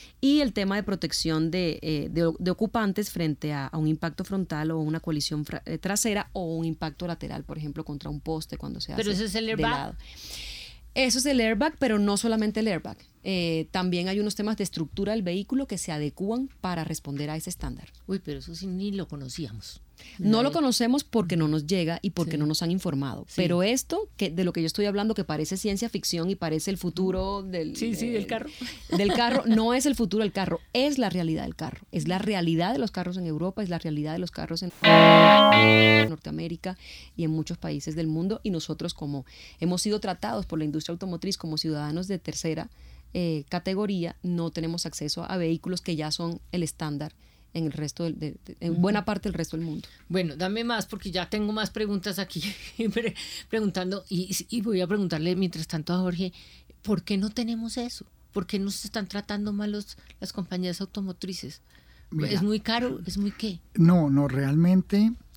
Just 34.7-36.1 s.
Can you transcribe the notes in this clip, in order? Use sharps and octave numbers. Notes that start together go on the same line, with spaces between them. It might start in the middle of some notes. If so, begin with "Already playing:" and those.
E3 G#3 A3 C4 C#4
A2 D4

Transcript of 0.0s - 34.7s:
Y el tema de protección de, eh, de, ocupantes frente a, un impacto frontal o una colisión eh, trasera o un impacto lateral, por ejemplo, contra un poste cuando se hace Pero ese es el airbag. Eso es el airbag, pero no solamente el airbag. Eh, también hay unos temas de estructura del vehículo que se adecúan para responder a ese estándar. Uy, pero eso sí ni lo conocíamos. No lo conocemos porque no nos llega y porque no nos han informado. Pero esto, que de lo que yo estoy hablando, que parece ciencia ficción y parece el futuro del, sí, sí, del carro. Del carro, no es el futuro del carro, es la realidad del carro. Es la realidad de los carros en Europa, es la realidad de los carros en